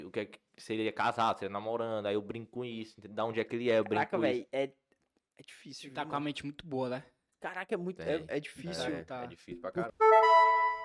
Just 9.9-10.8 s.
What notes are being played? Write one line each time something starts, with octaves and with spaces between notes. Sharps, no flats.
A4
E5
B5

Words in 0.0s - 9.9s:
O que é que. Se ele é casado, se ele é namorando, aí eu brinco com isso, entendeu? Da onde é que ele é, eu brinco Caraca, com isso. é, é difícil. Tá viu, com a mente muito boa, né? Caraca, é muito. Tem. É, é difícil. É, tá. é difícil pra caramba.